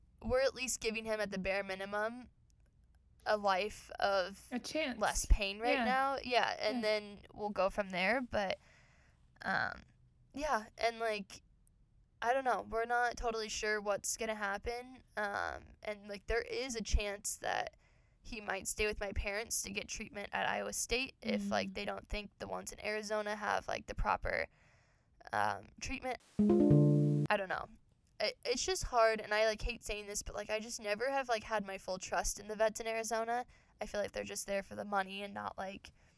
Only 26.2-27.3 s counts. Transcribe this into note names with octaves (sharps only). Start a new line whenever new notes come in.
G#3
F4
D4
D3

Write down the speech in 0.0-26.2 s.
we're at least giving him at the bare minimum a life of A chance. less pain right Yeah. now. Yeah, and Yeah. then we'll go from there. But um, yeah, and like I don't know, we're not totally sure what's gonna happen. Um, and like there is a chance that he might stay with my parents to get treatment at Iowa State if like Mm. they don't think the ones in Arizona have like the proper um, treatment.